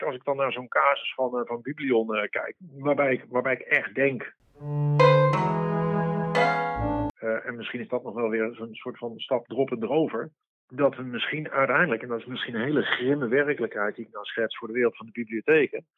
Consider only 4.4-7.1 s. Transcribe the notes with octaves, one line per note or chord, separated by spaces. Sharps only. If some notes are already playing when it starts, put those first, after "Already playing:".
D3
B4 C5
E3 F#3 G#3
B3 C#4 F5
A1 D4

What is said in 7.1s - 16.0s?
en misschien is dat nog wel weer zo'n soort van stap droppen erover. Dat we misschien uiteindelijk, en dat is misschien een hele grimme werkelijkheid die ik nou schets voor de wereld van de bibliotheken.